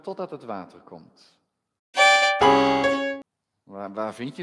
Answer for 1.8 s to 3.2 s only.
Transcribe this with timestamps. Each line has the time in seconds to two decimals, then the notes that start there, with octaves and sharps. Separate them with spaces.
1.96 D5 G5
2.41 C2 C#4 G#4 B5
2.84 C#5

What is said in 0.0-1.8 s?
totdat het water komt.